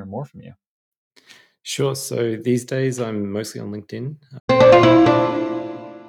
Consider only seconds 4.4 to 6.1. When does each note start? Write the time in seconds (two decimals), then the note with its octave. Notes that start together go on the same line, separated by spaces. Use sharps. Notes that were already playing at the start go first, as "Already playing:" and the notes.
4.49 C4
4.60 D4
4.72 F4
4.83 E4
5.06 D4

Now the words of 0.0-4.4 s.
more from you? Sure. So these days I'm mostly on LinkedIn.